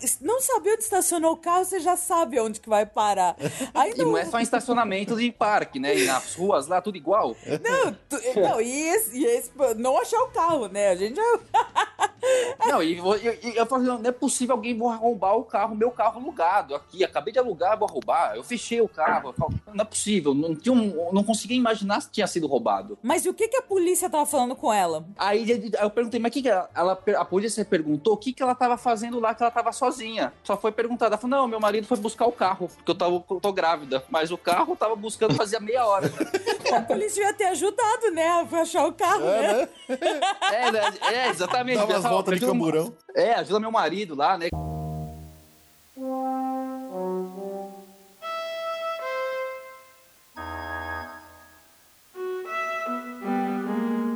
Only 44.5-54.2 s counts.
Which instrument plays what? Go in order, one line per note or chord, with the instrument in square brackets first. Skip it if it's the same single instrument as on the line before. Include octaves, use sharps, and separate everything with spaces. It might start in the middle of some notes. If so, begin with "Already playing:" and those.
[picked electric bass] D#2
[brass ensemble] C4
F#3
G3
[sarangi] E5
C5
[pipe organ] E2 D#4 G#6
[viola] F#4
E5
B3
G3 B3
G#3 A#3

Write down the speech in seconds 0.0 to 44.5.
Não saber onde estacionou o carro, você já sabe onde que vai parar. Aí E não é só em estacionamento de parque, né? E nas ruas lá, tudo igual. Não, tu- não, e esse, e esse- não achar o carro, né? A gente já. Não, e eu, eu, eu falei, não, não é possível alguém vou roubar o carro, meu carro alugado aqui. Acabei de alugar, vou roubar. Eu fechei o carro. Falo, Não é possível. Não, tinha um- não conseguia imaginar se tinha sido roubado. Mas e o que, que a polícia tava falando com ela? Aí aí eu perguntei, mas o que, que ela, ela- A polícia perguntou o que, que ela tava fazendo lá, que ela tava sozinha. Só foi perguntada. Ela falou: não, meu marido foi buscar o carro, porque eu, tava, eu tô grávida. Mas o carro eu tava buscando fazia meia hora. A polícia devia ter ajudado, né? A achar o carro, né? É, né? é exatamente. Dá voltas de camburão. É, ajuda meu marido lá, né?